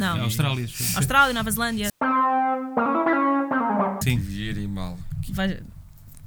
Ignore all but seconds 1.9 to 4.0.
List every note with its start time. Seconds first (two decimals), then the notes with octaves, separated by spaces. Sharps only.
2.01 C4
2.77 A#3
2.86 C#4
2.95 E4
3.06 E4
3.13 C#4
3.51 C4
3.60 A#3
3.70 G#3
3.79 G3